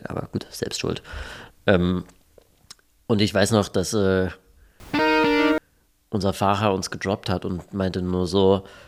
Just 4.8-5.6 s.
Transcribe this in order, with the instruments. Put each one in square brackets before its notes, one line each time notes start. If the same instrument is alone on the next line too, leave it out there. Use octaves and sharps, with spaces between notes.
[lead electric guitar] D4
[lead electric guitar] D#4 [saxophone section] A#4
[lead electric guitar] D4
[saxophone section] D#4